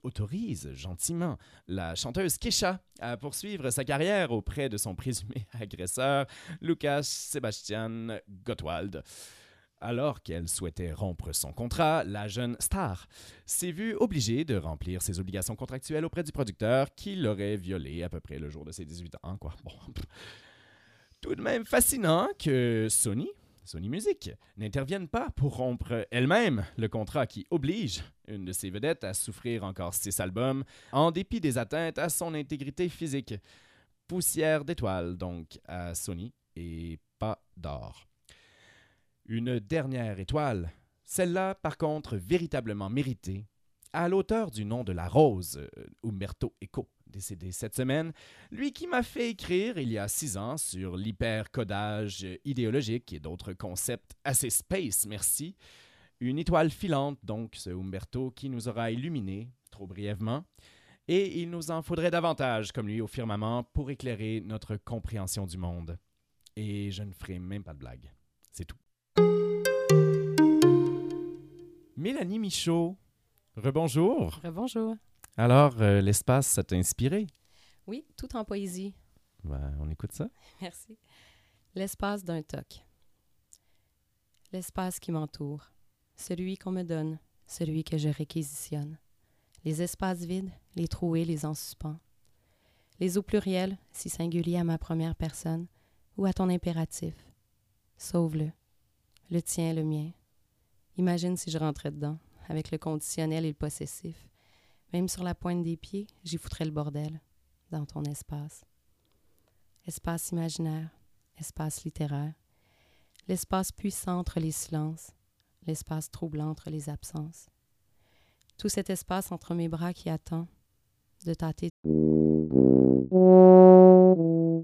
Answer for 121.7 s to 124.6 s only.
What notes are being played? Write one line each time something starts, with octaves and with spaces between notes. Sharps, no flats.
D#2
C2
F#3
E3